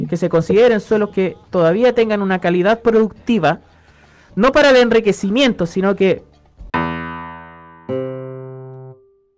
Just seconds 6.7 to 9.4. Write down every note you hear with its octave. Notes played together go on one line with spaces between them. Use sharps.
E2
C3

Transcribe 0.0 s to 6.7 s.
que se consideren suelos que todavía tengan una calidad productiva, no para el enriquecimiento, sino que